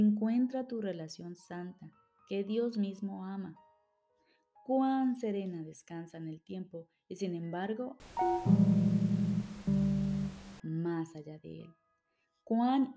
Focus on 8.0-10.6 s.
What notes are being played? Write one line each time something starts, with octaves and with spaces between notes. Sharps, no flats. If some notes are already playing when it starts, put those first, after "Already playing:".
F4 F#5 A#5
A#2 E3 F3 G3 G#3
C2 D3 G3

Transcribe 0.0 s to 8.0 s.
encuentra tu relación santa que Dios mismo ama. Cuán serena descansa en el tiempo y sin embargo